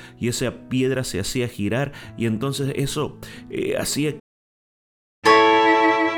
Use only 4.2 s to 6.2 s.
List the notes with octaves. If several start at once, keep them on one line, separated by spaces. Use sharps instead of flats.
E4 A4 C#5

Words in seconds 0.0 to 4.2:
y esa piedra se hacía girar y entonces eso eh, hacía